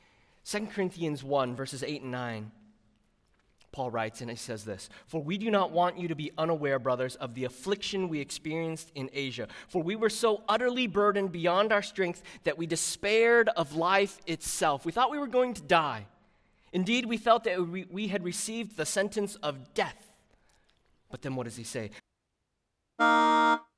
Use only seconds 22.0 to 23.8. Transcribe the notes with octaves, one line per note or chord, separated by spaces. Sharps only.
A#3 D#4 A#4 F5